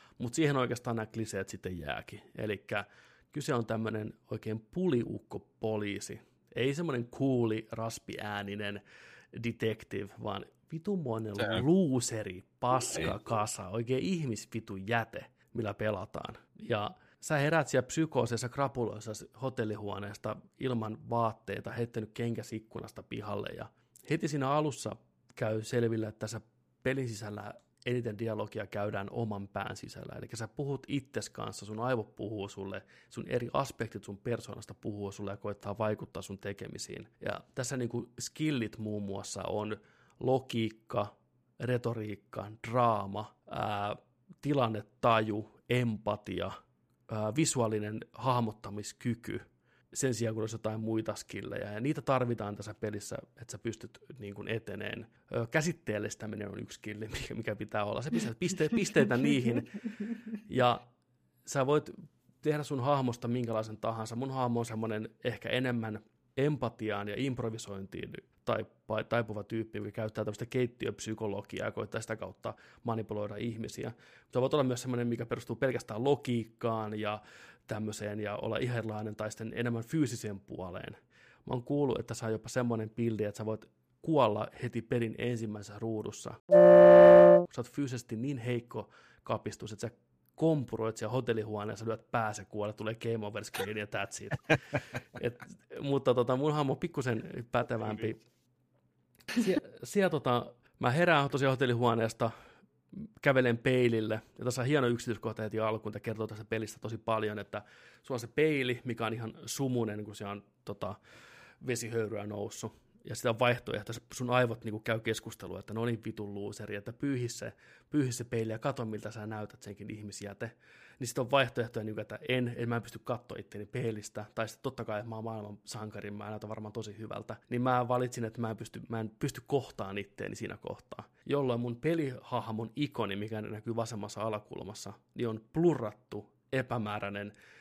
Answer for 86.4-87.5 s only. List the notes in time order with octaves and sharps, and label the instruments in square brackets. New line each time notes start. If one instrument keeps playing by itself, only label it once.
[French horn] F3 [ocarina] D5